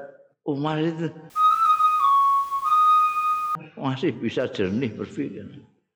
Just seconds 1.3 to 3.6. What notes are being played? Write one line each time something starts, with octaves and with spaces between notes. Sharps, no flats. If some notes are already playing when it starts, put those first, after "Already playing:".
D#6
E6
D#6
D#6
C#6
D#6